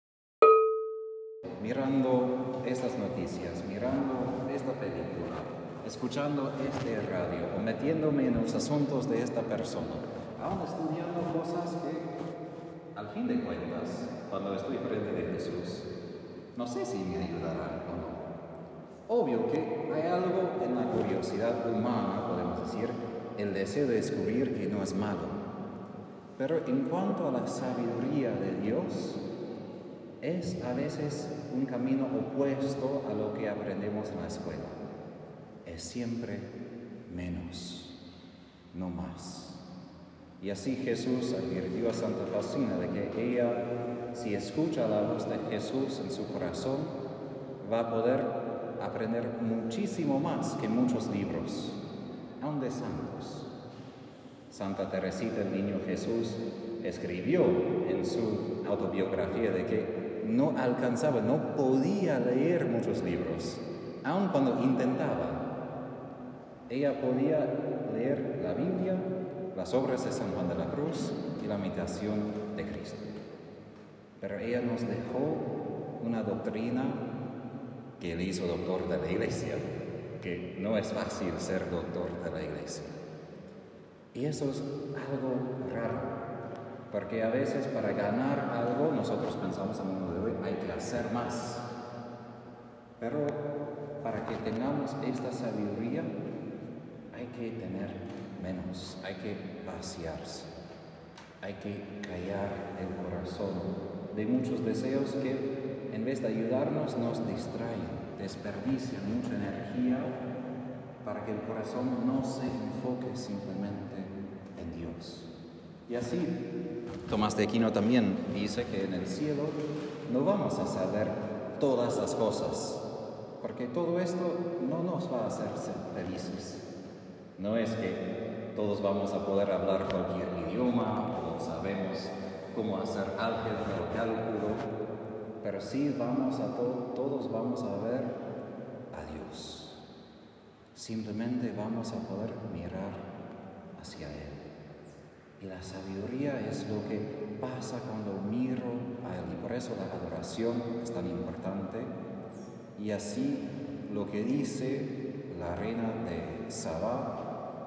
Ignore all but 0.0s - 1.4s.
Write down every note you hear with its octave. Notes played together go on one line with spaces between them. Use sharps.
A4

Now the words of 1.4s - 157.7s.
mirando estas noticias, mirando esta película, escuchando este radio o metiéndome en los asuntos de esta persona, aún estudiando cosas que, al fin de cuentas, cuando estoy frente de Jesús, no sé si me ayudarán o no. Obvio que hay algo en la curiosidad humana, podemos decir, el deseo de descubrir que no es malo. Pero en cuanto a la sabiduría de Dios, es a veces un camino opuesto a lo que aprendemos en la escuela. Es siempre menos, no más. Y así Jesús advirtió a Santa Faustina de que ella si escucha la voz de Jesús en su corazón, va a poder aprender muchísimo más que muchos libros, aun de santos. Santa Teresita, el niño Jesús, escribió en su autobiografía de que no alcanzaba, no podía leer muchos libros, aun cuando intentaba. Ella podía leer la Biblia, las obras de San Juan de la Cruz y la imitación de Cristo. Pero ella nos dejó una doctrina que él hizo doctor de la iglesia, que no es fácil ser doctor de la iglesia. Y eso es algo raro, porque a veces para ganar algo nosotros pensamos en el mundo de hoy hay que hacer más. Pero para que tengamos esta sabiduría hay que tener menos, hay que vaciarse, hay que callar el corazón de muchos deseos que en vez de ayudarnos nos distraen, desperdician mucha energía para que el corazón no se enfoque simplemente en Dios. Y así, Tomás de Aquino también dice que en el cielo no vamos a saber todas las cosas, porque todo esto no nos va a hacer felices. No es que todos vamos a poder hablar cualquier idioma o sabemos cómo hacer álgebra o cálculo, pero sí vamos a todos vamos a ver a Dios. Simplemente vamos a poder mirar hacia Él. Y la sabiduría es lo que pasa cuando miro a Él. Y por eso la adoración es tan importante. Y así lo que dice la reina de Sabá